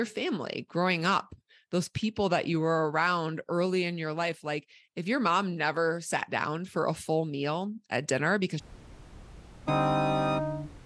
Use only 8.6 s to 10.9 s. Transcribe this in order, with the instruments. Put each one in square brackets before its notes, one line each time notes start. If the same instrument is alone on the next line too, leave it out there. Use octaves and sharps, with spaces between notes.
[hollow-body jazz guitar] D3 [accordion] G3 C4 D#6 [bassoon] D#4